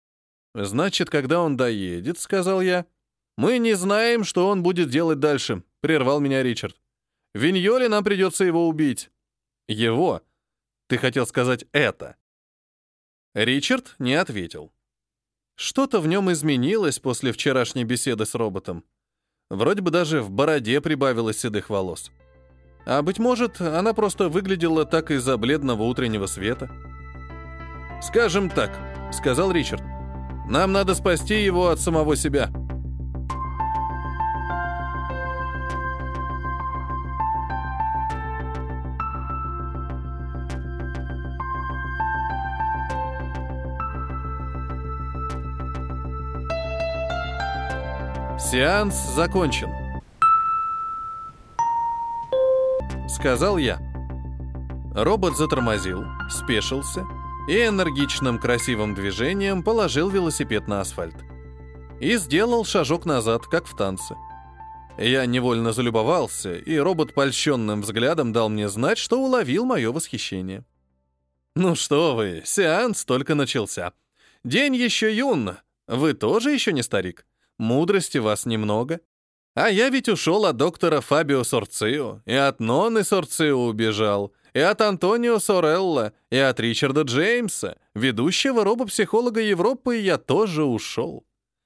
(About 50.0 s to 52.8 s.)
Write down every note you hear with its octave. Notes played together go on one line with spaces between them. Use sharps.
E6
A#5
C5